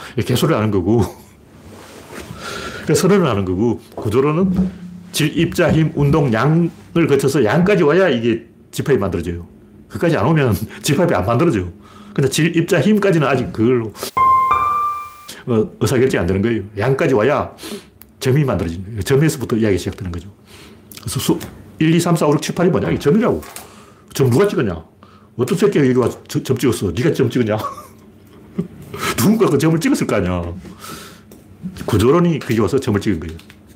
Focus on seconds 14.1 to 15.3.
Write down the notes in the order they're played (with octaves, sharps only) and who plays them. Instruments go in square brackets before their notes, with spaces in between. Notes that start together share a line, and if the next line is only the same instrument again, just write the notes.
[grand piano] C6
D6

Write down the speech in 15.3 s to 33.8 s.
어, 의사결정이 안 되는 거예요. 양까지 와야 점이 만들어지는 거예요. 점에서부터 이야기 시작되는 거죠. 그래서 수, 1, 2, 3, 4, 5, 6, 7, 8이 뭐냐? 이 점이라고. 점 누가 찍었냐? 어떤 새끼가 여기 와서 점, 점 찍었어? 네가 점 찍었냐? 누군가 그 점을 찍었을 거 아니야. 구조론이 거기 와서 점을 찍은 거예요.